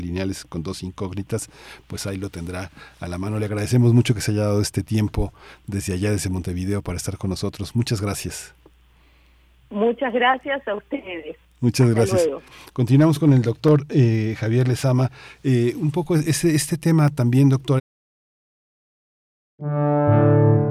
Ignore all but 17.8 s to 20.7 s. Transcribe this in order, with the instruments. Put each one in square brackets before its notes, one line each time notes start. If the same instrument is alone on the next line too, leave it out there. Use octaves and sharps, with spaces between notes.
[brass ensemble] D3
[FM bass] A2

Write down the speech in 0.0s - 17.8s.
lineales con dos incógnitas, pues ahí lo tendrá a la mano. Le agradecemos mucho que se haya dado este tiempo desde allá, desde Montevideo, para estar con nosotros. Muchas gracias. Muchas gracias a ustedes. Muchas gracias. Continuamos con el doctor eh, Javier Lezama. Eh, un poco este, este tema también, doctor,